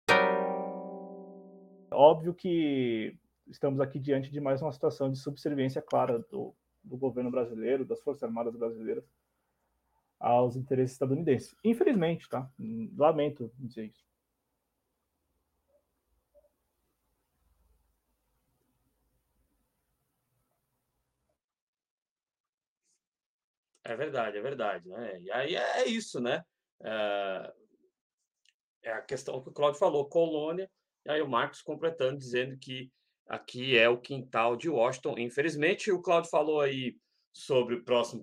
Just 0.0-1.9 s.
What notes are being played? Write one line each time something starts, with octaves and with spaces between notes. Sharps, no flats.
F#3 G3 C4 D#4 G4 A#4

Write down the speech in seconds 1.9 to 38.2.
óbvio que estamos aqui diante de mais uma situação de subserviência clara do, do governo brasileiro, das Forças Armadas brasileiras, aos interesses estadunidenses. Infelizmente, tá? Lamento dizer isso. É verdade, é verdade, né? E aí é isso, né? É, é a questão que o Claudio falou, colônia, e aí o Marcos completando, dizendo que aqui é o quintal de Washington. Infelizmente, o Claudio falou aí sobre o próximo